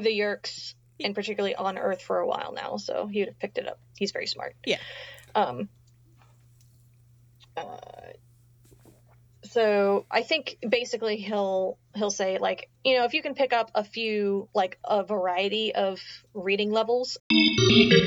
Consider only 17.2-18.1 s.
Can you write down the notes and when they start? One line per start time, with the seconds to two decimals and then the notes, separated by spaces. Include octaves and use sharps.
17.30 A3 D#4
17.58 A#2 F#4 G4
17.70 A3 A#3 G4 G#4
17.91 E3 F#3 G4 A#4